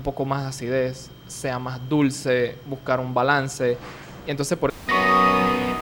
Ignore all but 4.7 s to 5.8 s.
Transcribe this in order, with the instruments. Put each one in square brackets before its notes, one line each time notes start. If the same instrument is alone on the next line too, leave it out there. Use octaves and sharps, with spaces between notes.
[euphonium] F#2 [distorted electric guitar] B3 D#4 [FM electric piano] C#6 A#6 [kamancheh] D#6